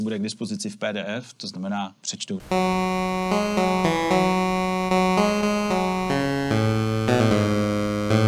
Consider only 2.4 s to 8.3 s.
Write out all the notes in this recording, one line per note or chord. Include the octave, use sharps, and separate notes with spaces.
F#3
G#3
F#3
E3
F#3
F#3
G#3
G#3
F#3
C#3
A2
B2
A2
G#2
A2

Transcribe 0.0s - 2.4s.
bude k dispozici v PDF, to znamená přečtou